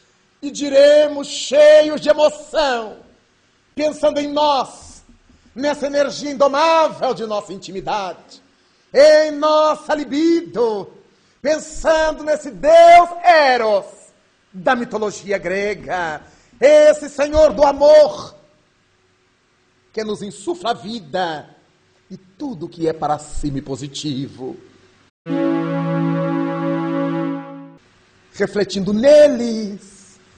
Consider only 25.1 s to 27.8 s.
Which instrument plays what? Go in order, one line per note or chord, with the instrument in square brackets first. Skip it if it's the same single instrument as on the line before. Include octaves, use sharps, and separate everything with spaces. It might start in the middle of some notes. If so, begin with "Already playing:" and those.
[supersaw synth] E3 C#4